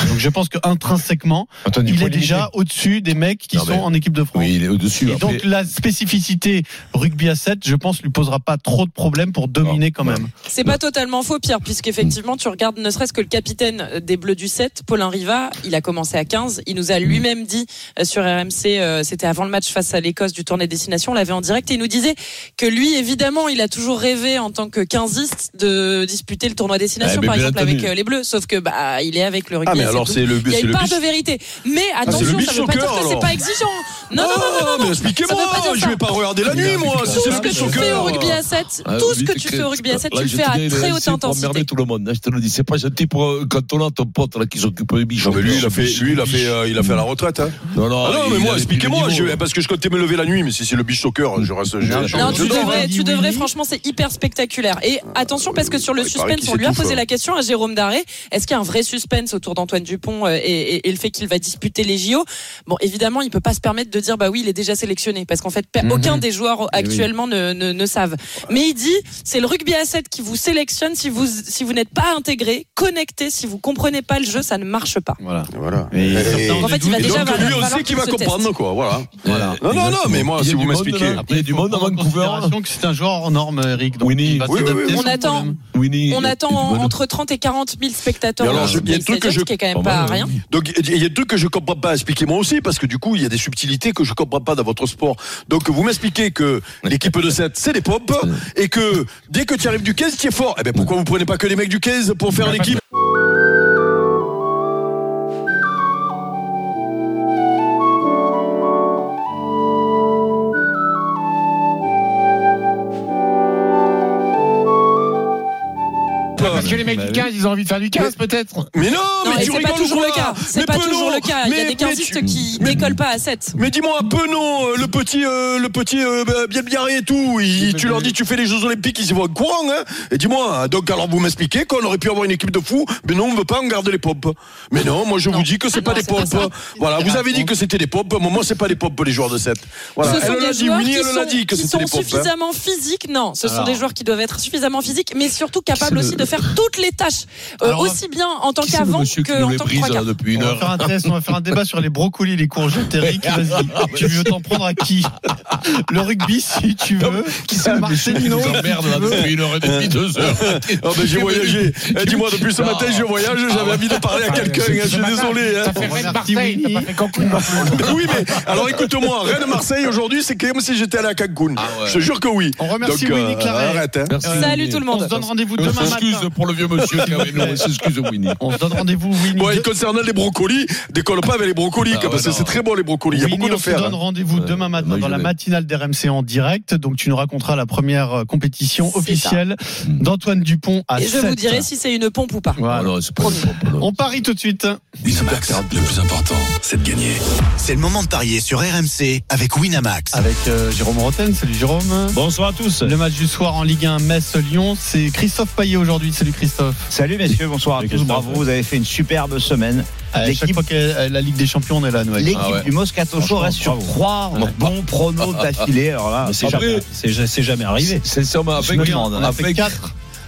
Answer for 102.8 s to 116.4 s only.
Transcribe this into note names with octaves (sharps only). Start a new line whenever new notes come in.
G2 E3 B3 F#4 A4 C#6
F#6
G6
F#6
D6
C#6
D3 A3 E4 G4 B5
C#6
D6
F#2 D3 F#3 G6
D6
C#6
D6
F#5
G5
G5
B2 A3 E4
G5
F#5
A5
C#6
C#3 F#3 A3 D4 F#4 C#6
B5
C#6
F#5
G5
A5
G2 D3 A3 D4 B5
E3 G3 D4 F#6
E6
C#6
A5
A2 G3 C#4 G4 G5
F#3 B3 D4 G4 G5
A5
G5
F#5
G5
D3 G3 B3 E4 A4 A5
C#6
D6
G5
G5
G5
E2 B2 G3 D4
A5
A5
G5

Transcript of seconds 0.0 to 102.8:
Donc je pense que intrinsèquement, il est déjà au-dessus des mecs qui sont en équipe de France. Oui, il est au-dessus. Et donc la spécificité rugby à 7, je pense, lui posera pas trop de problèmes pour dominer quand même. C'est pas totalement faux, Pierre, puisqu'effectivement, tu regardes ne serait-ce que le capitaine des Bleus du 7, Paulin Riva, il a commencé à 15. Il nous a lui-même dit euh, sur RMC, euh, c'était avant le match face à l'Écosse du tournée Destination, on l'avait en direct, et il nous disait que lui, évidemment, il a toujours rêvé en tant que 15 de disputer le tournoi Destination, par exemple, avec euh, les Bleus sauf que bah il est avec le rugby. Ah mais alors c'est le Il y a une part de vérité. Mais ah, attention, ça veut pas dire que c'est pas exigeant. Non non non non. non Expliquez-moi, je vais pas regarder la nuit moi. Tout ce que tu fais au rugby à 7, ah, tout ce que tu fais au rugby à 7, tu le fais à très haute intensité. tout le monde. Hein, je te le dis, c'est pas gentil pour euh, quand on a ton pote là qui s'occupe des biches. Ah, mais lui il a fait lui il a fait euh, il a fait la retraite hein. Non non. non mais moi expliquez-moi parce que je comptais me lever la nuit mais si c'est le beach soccer, je reste Non, tu devrais hein. tu devrais franchement c'est hyper spectaculaire. Et attention parce que sur le suspense on lui a posé la question à Jérôme Daré est-ce qu'il y a un vrai suspense autour d'Antoine Dupont euh, et, le fait qu'il va disputer les JO Bon, évidemment, il peut pas se permettre de dire bah oui, il est déjà sélectionné parce qu'en fait, mhm. aucun des joueurs eh actuellement ne, ne, savent. Mais il dit c'est le rugby à 7 qui vous sélectionne si vous si vous n'êtes pas intégré, connecté, si vous comprenez pas le jeu, ça ne marche pas. Voilà. voilà. Et, et donc, en fait, il va déjà donc, lui aussi qui va comprendre quoi. Voilà. Non non non, mais moi si vous m'expliquez. Euh, après du monde à Vancouver, que c'est un joueur hors norme, Eric. Winnie. On attend. On attend entre 30 et 40 000 alors, il y a des trucs que je, quand même pas rien. Donc il y a que je comprends pas. Expliquez-moi aussi parce que du coup il y a des subtilités que je comprends pas dans votre sport. Donc vous m'expliquez que l'équipe de 7 c'est des pompes et que dès que tu arrives du 15 tu es fort. Eh ben pourquoi vous prenez pas que les mecs du 15 pour faire bah, l'équipe